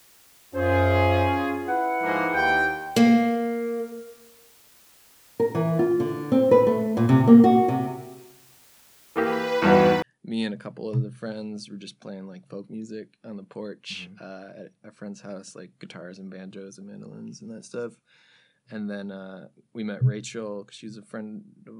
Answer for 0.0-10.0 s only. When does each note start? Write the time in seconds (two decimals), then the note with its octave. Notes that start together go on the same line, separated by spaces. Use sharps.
0.55 F#2 C#4 F4 G#4 C5
1.68 E4 B4 F#5
2.02 G#2 F3 A#3
2.33 D#2 G5
2.96 A#3
5.40 A#4
5.55 E3
5.79 F4
6.00 D3
6.32 C4
6.51 B4
6.67 A3
6.97 A#2
7.09 C3
7.28 A#3
7.44 F#4
7.68 C3
9.16 E3 A#3 G4 B4
9.62 E2 G2 B3 D#4 F#4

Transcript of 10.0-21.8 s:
me and a couple of the friends were just playing like folk music on the porch Mhm. uh, at a friend's house, like guitars and banjos and mandolins and that stuff. And then uh, we met Rachel. 'cause She's a friend of